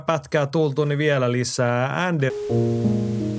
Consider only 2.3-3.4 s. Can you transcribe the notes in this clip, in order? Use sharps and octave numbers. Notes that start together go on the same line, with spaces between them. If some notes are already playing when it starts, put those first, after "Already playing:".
Already playing: G#4
A#2
G#3
D#4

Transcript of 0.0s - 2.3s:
pätkää tultu, niin vielä lisää. Andy